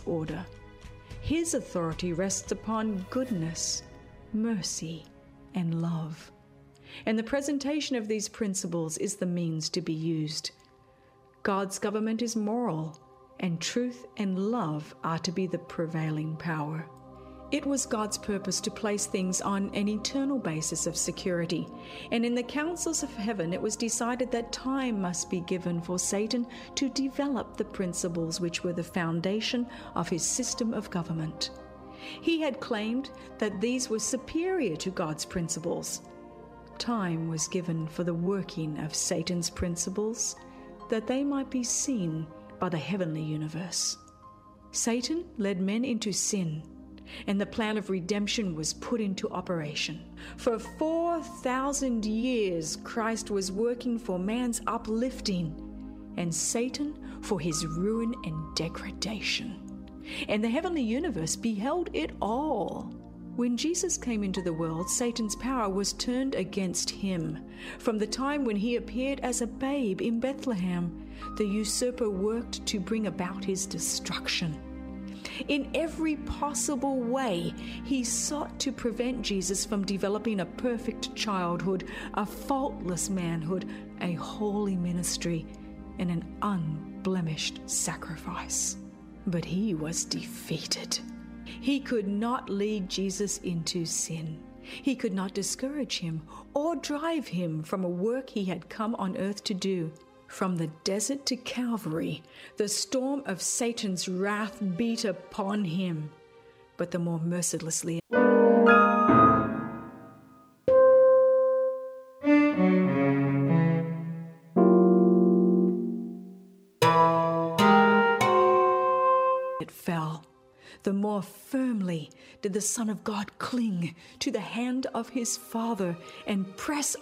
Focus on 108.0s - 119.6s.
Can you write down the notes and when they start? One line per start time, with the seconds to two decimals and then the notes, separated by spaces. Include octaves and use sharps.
108.13 G#3 A#3 B3 D4 B4
108.66 D#6 F6 G#6 D#7
109.08 D#2 A2 C3
110.68 C5
112.23 D4
112.55 F#3
112.85 C#3
113.45 E3
114.56 F#3 A#3 E4 F4 G4
116.82 E3 B4
117.58 G#3 G4 A#4
118.21 F#4 C5